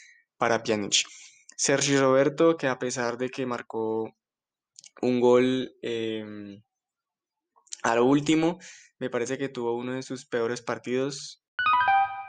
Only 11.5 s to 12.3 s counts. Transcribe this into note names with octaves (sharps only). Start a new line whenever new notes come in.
F#6
D#6
B5
G6
G5